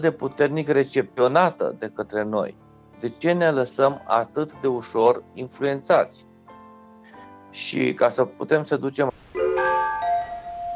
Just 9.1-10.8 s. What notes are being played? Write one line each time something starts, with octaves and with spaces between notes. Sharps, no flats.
F#4 A4 C5
G5 A5 A#5 D6 G6 G#6
F5
F5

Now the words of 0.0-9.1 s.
de puternic recepționată de către noi de ce ne lăsăm atât de ușor influențați? Și ca să putem să ducem